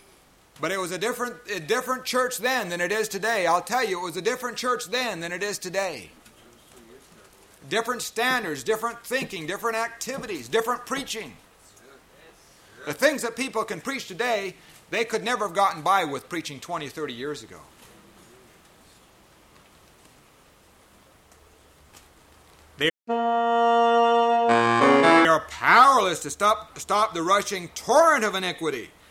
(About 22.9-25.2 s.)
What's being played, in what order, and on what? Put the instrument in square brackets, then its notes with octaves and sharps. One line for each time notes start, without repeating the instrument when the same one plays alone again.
[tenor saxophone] A#3
[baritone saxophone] A#2
[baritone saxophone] C#3 [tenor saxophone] B3
[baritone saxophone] E3 [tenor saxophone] E4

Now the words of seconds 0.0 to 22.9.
But it was a different, a different church then than it is today. I'll tell you, it was a different church then than it is today. Different standards, different thinking, different activities, different preaching. The things that people can preach today, they could never have gotten by with preaching 20, 30 years ago. They